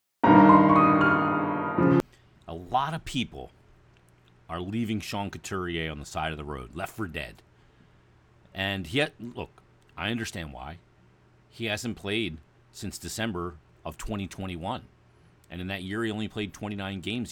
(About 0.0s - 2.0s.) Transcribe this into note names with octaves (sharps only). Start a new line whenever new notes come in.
G1 G2 D#3 A#5
C6
C#6
D#6
F6
C#3 F3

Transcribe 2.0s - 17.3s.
A lot of people are leaving Sean Couturier on the side of the road, left for dead. And yet, look, I understand why. He hasn't played since December of 2021. And in that year, he only played 29 games.